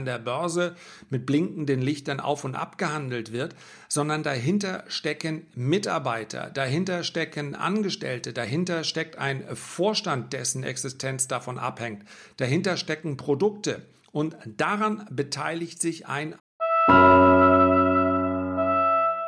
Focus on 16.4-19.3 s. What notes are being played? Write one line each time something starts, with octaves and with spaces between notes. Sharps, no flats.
E5
F#2 B5 F6
E5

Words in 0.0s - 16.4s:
der Börse mit blinkenden Lichtern auf und ab gehandelt wird, sondern dahinter stecken Mitarbeiter, dahinter stecken Angestellte, dahinter steckt ein Vorstand, dessen Existenz davon abhängt, dahinter stecken Produkte und daran beteiligt sich ein